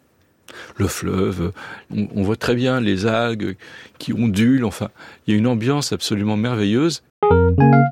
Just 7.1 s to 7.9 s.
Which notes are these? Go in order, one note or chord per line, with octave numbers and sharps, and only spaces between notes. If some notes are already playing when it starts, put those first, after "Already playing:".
G#4
F2 A#4
C#3 A#3 G#5
F5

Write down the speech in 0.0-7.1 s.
le fleuve. On, voit très bien les algues qui ondulent. Enfin, il y a une ambiance absolument merveilleuse.